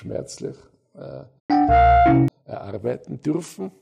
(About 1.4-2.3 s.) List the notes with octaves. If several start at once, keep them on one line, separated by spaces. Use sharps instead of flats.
D4 F#5 G5
C2 B2 F5
C3 C#4 E4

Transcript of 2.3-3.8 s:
erarbeiten dürfen,